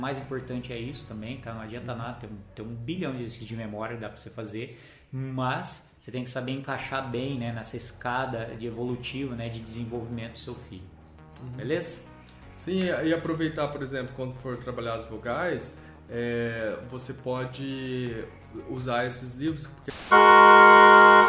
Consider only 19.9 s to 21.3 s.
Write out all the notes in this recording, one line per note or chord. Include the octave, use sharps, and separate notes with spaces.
G#3 F#4 A#4 C6 C#6 F#6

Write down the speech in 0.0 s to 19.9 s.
mais importante é isso também, tá? Não adianta nada, tem, tem um bilhão de exercícios de memória que dá para você fazer, mas você tem que saber encaixar bem, né, nessa escada de evolutivo, né, de desenvolvimento do seu filho. Uhum. Beleza? Sim, e aproveitar, por exemplo, quando for trabalhar as vogais, é, você pode usar esses livros, porque